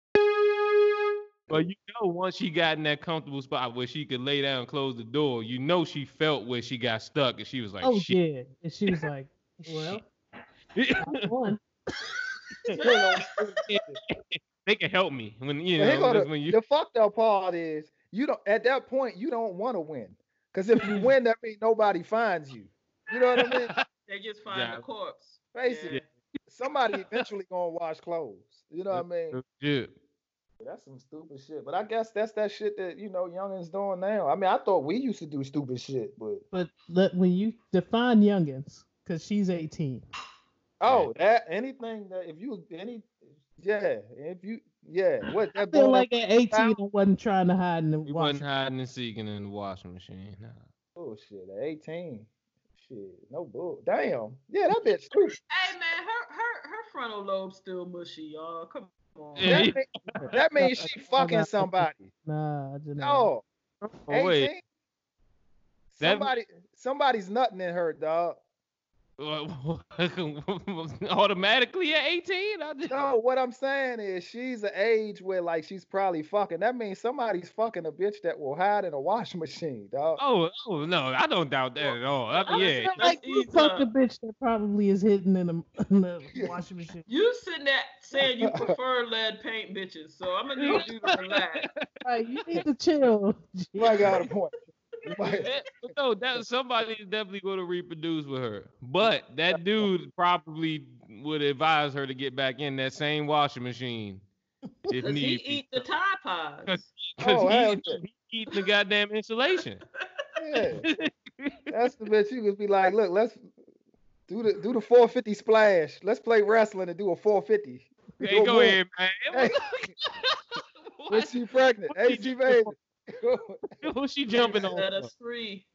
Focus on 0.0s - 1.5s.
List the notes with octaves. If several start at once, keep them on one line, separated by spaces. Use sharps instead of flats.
G#4